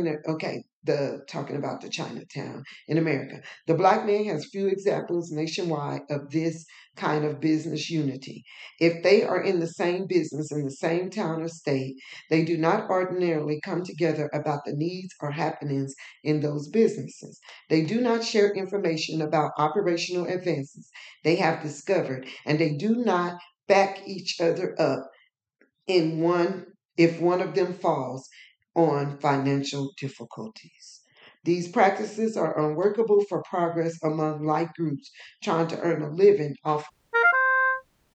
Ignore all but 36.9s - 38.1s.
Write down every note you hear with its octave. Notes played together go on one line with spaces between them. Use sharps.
A#4
F5
C5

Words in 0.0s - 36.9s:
that, okay, the talking about the Chinatown in America. The black man has few examples nationwide of this kind of business unity. If they are in the same business in the same town or state, they do not ordinarily come together about the needs or happenings in those businesses. They do not share information about operational advances they have discovered, and they do not back each other up in one if one of them falls on financial difficulties. These practices are unworkable for progress among like groups trying to earn a living off